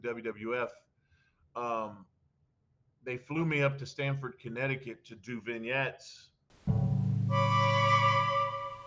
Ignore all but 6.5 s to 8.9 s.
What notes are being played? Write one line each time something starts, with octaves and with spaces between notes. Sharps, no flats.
A2 C#3 F#3
C#5 B5 D6